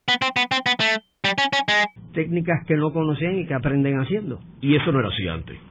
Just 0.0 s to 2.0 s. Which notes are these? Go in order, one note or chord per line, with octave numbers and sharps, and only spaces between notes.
B3
C4
B3
C4
B3
A3
G3
C#4
C#4
G#3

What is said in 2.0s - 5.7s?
técnicas que no conocían y que aprenden haciendo. Y eso no era así antes.